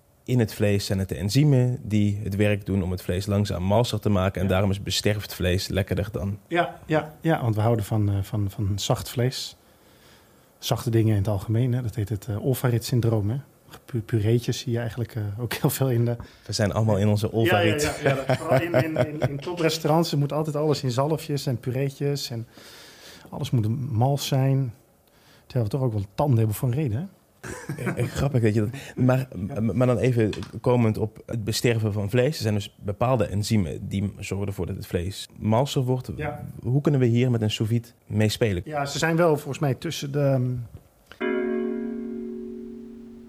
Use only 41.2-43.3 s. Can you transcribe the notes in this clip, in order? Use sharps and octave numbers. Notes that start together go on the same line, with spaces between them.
A#3 C4 C#4 F#4 G#4